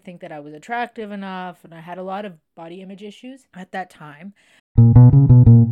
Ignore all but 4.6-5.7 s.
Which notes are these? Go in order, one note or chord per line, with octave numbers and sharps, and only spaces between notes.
A#2
B2
C#3
B2
A#2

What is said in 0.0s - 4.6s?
think that I was attractive enough and I had a lot of body image issues at that time.